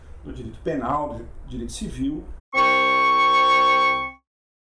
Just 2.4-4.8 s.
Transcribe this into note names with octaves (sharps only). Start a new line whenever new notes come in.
C2 C4 G5 C#6